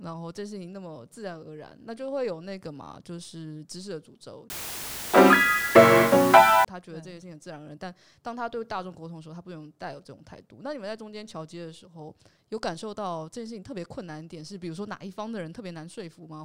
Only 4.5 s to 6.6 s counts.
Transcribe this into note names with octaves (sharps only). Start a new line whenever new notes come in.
G3 C4 C#4 E4 F#4
D#6 F6 G#6 B6
F#1 A#2 C#5 E5
B2 F#3 C#4
E5 G5 A5 B5 E6 F#6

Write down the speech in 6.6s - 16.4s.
他觉得这件事情自然而然，但当他对大众沟通的时候，他不能带有这种态度。那你们在中间桥接的时候，有感受到这件事情特别困难的点是，比如说哪一方的人特别难说服吗？